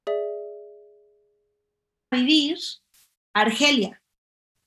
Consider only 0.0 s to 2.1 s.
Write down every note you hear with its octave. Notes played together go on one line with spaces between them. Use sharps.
G#4 D5 E5